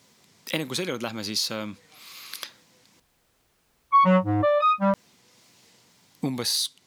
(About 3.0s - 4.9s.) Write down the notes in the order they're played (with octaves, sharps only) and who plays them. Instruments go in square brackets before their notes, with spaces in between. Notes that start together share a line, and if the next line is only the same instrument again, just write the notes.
[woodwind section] C#6
F#3
G#2
D5
D#6
G3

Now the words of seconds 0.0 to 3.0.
enne kui selle juurde lähme, siis äh,